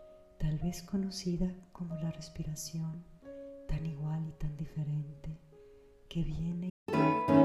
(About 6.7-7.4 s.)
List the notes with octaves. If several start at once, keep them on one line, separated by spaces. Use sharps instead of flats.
A4
D#3 A3 C#4 B4
D#3 A3 C#4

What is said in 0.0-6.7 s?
tal vez conocida como la respiración, tan igual y tan diferente, que viene